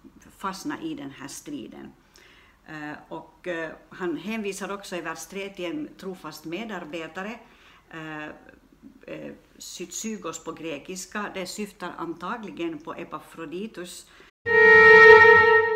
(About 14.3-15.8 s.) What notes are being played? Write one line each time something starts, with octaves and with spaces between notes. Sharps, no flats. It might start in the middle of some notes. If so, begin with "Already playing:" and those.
A4 A#4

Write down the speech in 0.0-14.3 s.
fastna i den här striden. Eh, och eh, han hänvisar också i vers 3 till en trofast medarbetare, eh, Sytsygos på grekiska. Det syftar antagligen på Epafroditus